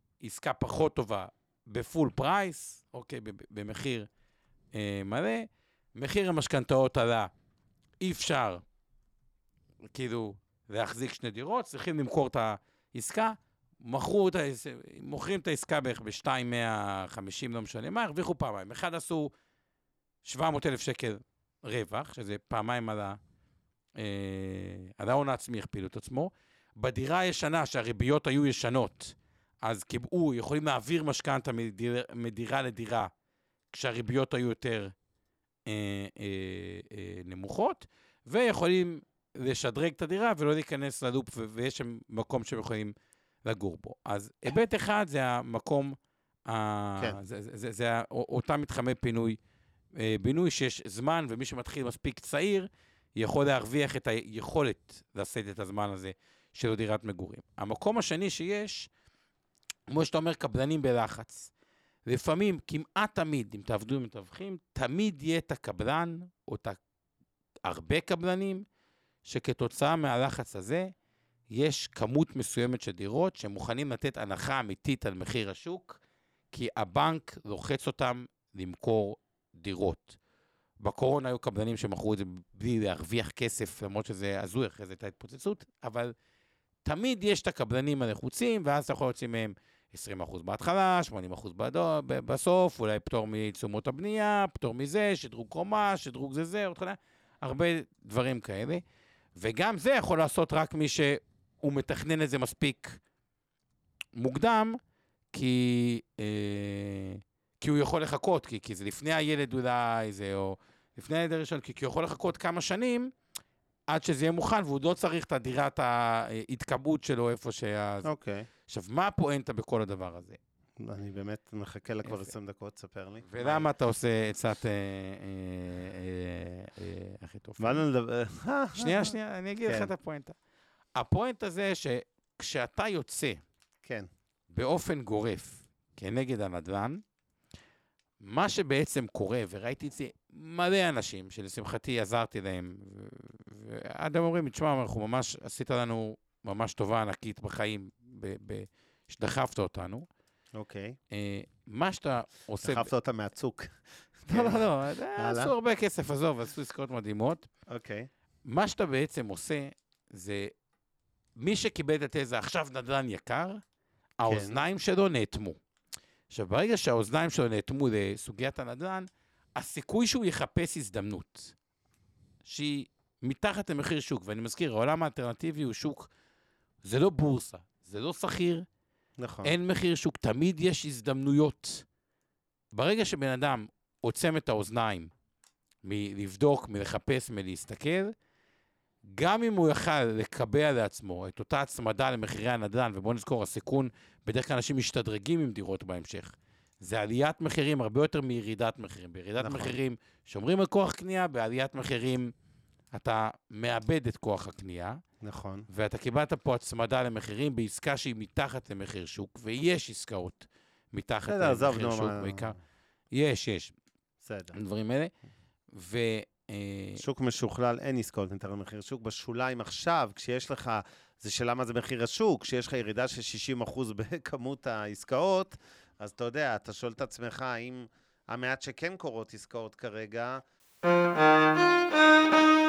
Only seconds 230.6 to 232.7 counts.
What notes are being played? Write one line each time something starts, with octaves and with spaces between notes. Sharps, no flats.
F3
D#3
F4
D#4
D#4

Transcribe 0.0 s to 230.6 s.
עסקה פחות טובה בפול פרייס, אוקיי, במחיר אה, מלא. מחיר המשכנתאות עלה, אי אפשר כאילו להחזיק שני דירות, צריכים למכור את העסקה, מכרו את העס... מוכרים את העסקה בערך ב-2,150, לא משנה מה, הרוויחו פעמיים. אחד עשו 700,000 שקל רווח, שזה פעמיים על ה- אה, על ההון העצמי הכפילו את עצמו. בדירה הישנה, שהריביות היו ישנות, אז קיבעו, יכולים להעביר משכנתה מדיר, מדירה לדירה, כשהריביות היו יותר אה, אה, אה, נמוכות, ויכולים לשדרג את הדירה ולא להיכנס ללופ, ויש שם מקום שהם יכולים לגור בו. אז היבט אחד זה המקום, ה- כן. זה, זה, זה, זה ה- אותם מתחמי פינוי, אה, בינוי שיש זמן, ומי שמתחיל מספיק צעיר, יכול להרוויח את היכולת לשאת את הזמן הזה של דירת מגורים. המקום השני שיש, כמו שאתה אומר, קבלנים בלחץ. לפעמים, כמעט תמיד, אם תעבדו עם מתווכים, תמיד יהיה את הקבלן, או את ה- הרבה קבלנים, שכתוצאה מהלחץ הזה, יש כמות מסוימת של דירות שמוכנים לתת הנחה אמיתית על מחיר השוק, כי הבנק לוחץ אותם למכור דירות. בקורונה היו קבלנים שמכרו את זה בלי להרוויח כסף, למרות שזה הזוי, אחרי זה הייתה התפוצצות, אבל תמיד יש את הקבלנים הנחוצים, ואז אתה יכול להוציא מהם 20% בהתחלה, 80% בדו, ב- בסוף, אולי פטור מתשומות הבנייה, פטור מזה, שדרוג קומה, שדרוג זה זה, הרבה דברים כאלה. וגם זה יכול לעשות רק מי שהוא מתכנן את זה מספיק מוקדם, כי, אה, כי הוא יכול לחכות, כי, כי זה לפני הילד אולי, זה, או לפני הילד הראשון, כי, כי הוא יכול לחכות כמה שנים עד שזה יהיה מוכן, והוא לא צריך את הדירת ההתקבעות שלו איפה שה... אוקיי. עכשיו, מה הפואנטה בכל הדבר הזה? אני באמת מחכה לה כבר יפה. 20 דקות, ספר לי. ולמה אתה עושה עצת אה, אה, אה, אה, הכי טוב? שנייה, שנייה, אני אגיד לך כן. את הפואנטה. הפואנטה זה שכשאתה יוצא כן, באופן גורף כנגד הנדל"ן, מה שבעצם קורה, וראיתי את זה מלא אנשים, שלשמחתי עזרתי להם, ועד הם אומרים, תשמע, אנחנו ממש, עשית לנו ממש טובה ענקית בחיים, שדחפת אותנו. אוקיי. אה, מה שאתה עושה... דחפת אותה מהצוק. לא, לא, לא. עשו הרבה כסף, עזוב, עשו עסקאות מדהימות. אוקיי. מה שאתה בעצם עושה, זה מי שקיבל את התזה, עכשיו נדל"ן יקר, האוזניים שלו נאטמו. עכשיו, ברגע שהאוזניים שלו נאטמו לסוגיית הנדל"ן, הסיכוי שהוא יחפש הזדמנות, שהיא מתחת למחיר שוק, ואני מזכיר, העולם האלטרנטיבי הוא שוק, זה לא בורסה, זה לא שכיר, נכון. אין מחיר שוק, תמיד יש הזדמנויות. ברגע שבן אדם עוצם את האוזניים מלבדוק, מלחפש, מלהסתכל, גם אם הוא יכל לקבע לעצמו את אותה הצמדה למחירי הנדל"ן, ובואו נזכור, הסיכון, בדרך כלל אנשים משתדרגים עם דירות בהמשך. זה עליית מחירים הרבה יותר מירידת מחירים. בירידת נכון. מחירים שומרים על כוח קנייה, בעליית מחירים אתה מאבד את כוח הקנייה. נכון. ואתה קיבלת פה הצמדה למחירים בעסקה שהיא מתחת למחיר שוק, ויש עסקאות מתחת בסדר, עזוב, למחיר שוק, מה- בעיקר. יש, יש, בסדר. הדברים האלה. ו... אה, שוק משוכלל, אין עסקאות מתחת למחיר שוק. בשוליים עכשיו, כשיש לך, זה שאלה מה זה מחיר השוק, כשיש לך ירידה של 60% בכמות העסקאות, אז אתה יודע, אתה שואל את עצמך האם המעט שכן קורות עסקאות כרגע,